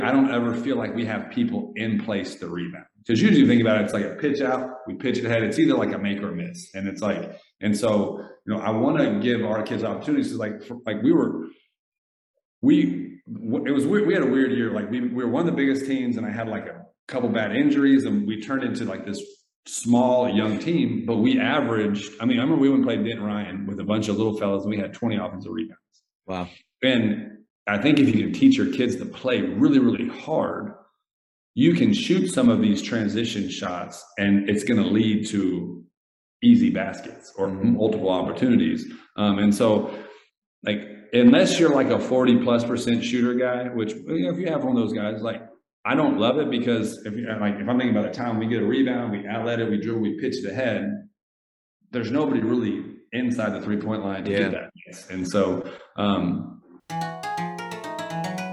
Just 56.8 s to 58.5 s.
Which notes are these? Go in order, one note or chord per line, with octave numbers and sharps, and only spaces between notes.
E3
F#4
G#4
F3
A#4
A3
D#4
E4
E3
F#3
B4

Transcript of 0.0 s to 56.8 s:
I don't ever feel like we have people in place to rebound because usually you think about it, it's like a pitch out, we pitch it ahead. It's either like a make or miss, and it's like and so you know I want to give our kids opportunities. Like for, like we were we it was weird. We had a weird year. Like we, we were one of the biggest teams, and I had like a couple bad injuries, and we turned into like this small young team. But we averaged. I mean, I remember we went and played Denton Ryan with a bunch of little fellas, and we had 20 offensive rebounds. Wow. And I think if you can teach your kids to play really, really hard, you can shoot some of these transition shots, and it's going to lead to easy baskets or mm-hmm. multiple opportunities. Um, and so, like, unless you're like a 40 plus percent shooter guy, which you know, if you have one of those guys, like I don't love it because if like if I'm thinking about the time we get a rebound, we outlet it, we drill, we pitch it ahead. There's nobody really inside the three point line to yeah. do that. And so um